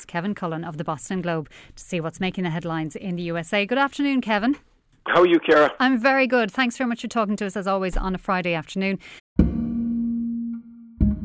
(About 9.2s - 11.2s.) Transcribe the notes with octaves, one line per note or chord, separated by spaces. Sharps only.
A#3
G#3